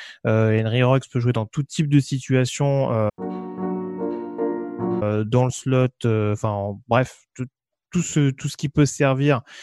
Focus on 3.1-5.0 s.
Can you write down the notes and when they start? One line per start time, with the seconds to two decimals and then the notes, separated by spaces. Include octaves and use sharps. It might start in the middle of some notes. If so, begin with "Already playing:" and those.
3.18 F#3 A#3 D4 F#4
3.58 F#3 A#3 D4 F#4
3.98 A#3 D4 F4 A#4
4.38 A#3 D4 F4 A#4
4.78 A#2 F#3 A#3 D4 F4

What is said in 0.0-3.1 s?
Henry Ruggs peut jouer dans tout type de situation,